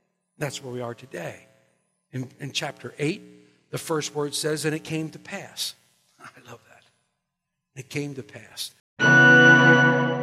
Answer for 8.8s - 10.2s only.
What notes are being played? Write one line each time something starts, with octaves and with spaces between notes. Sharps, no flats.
C#3 E3 B3 F#6